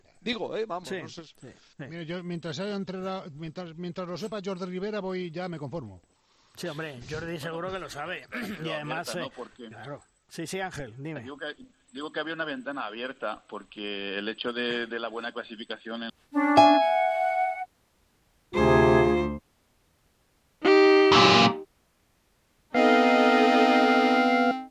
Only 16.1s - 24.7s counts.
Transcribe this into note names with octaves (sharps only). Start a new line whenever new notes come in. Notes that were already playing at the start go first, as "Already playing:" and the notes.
C#4 D4
E5 G#5
F#5
D2 C3 F4 G#4 C5
D#4 G4
F#2 A#2
B3 C4 D#4 A4 D#5 F5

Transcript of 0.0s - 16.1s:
digo eh vamos Sí, no sé- Mira, yo mientras haya entre Herrera, mientras, mientras lo sepa Jordi Rivera, voy ya me conformo. Sí, hombre, Jordi seguro que lo sabe. y además, abierta, ¿no? eh, Porque- claro. Sí, sí, Ángel, dime. Digo que, digo que había una ventana abierta porque el hecho de, de la buena clasificación en